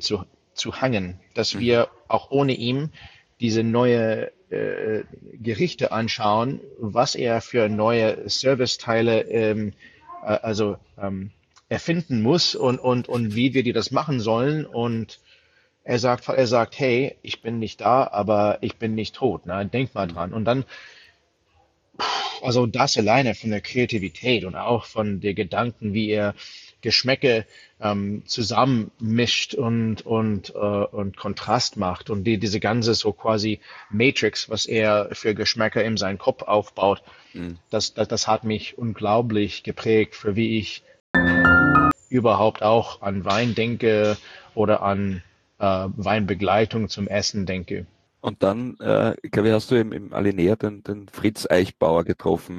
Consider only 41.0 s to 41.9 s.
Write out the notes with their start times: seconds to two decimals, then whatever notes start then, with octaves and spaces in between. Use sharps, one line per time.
41.15 F2 A6
41.37 F2
41.45 F6
41.59 D3
41.75 D#6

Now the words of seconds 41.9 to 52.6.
überhaupt auch an Wein denke oder an äh, Weinbegleitung zum Essen denke. Und dann, äh, ich glaube, hast du im, im Alinea den, den Fritz Eichbauer getroffen,